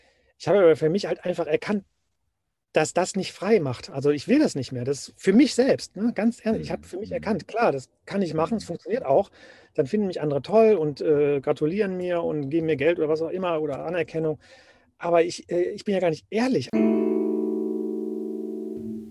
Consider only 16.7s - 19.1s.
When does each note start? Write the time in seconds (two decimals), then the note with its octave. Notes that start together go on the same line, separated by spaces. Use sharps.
16.73 A3 D#4 E4 F#4 G4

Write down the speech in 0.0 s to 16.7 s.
Ich habe aber für mich halt einfach erkannt, dass das nicht frei macht. Also ich will das nicht mehr. Das für mich selbst, ne? ganz ehrlich. Ich habe für mich erkannt, klar, das kann ich machen, es funktioniert auch. Dann finden mich andere toll und äh, gratulieren mir und geben mir Geld oder was auch immer oder Anerkennung. Aber ich, äh, ich bin ja gar nicht ehrlich.